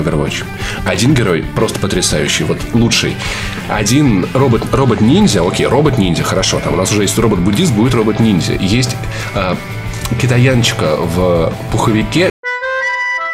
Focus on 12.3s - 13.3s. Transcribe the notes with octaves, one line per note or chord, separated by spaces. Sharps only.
B4
C5
B5
E5